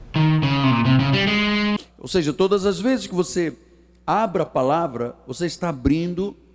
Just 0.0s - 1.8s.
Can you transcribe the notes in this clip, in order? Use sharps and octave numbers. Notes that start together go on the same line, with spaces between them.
D#3
C#3
C3
A#2
C3
C#3
G3
G#3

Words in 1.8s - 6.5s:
Ou seja, todas as vezes que você abre a palavra, você está abrindo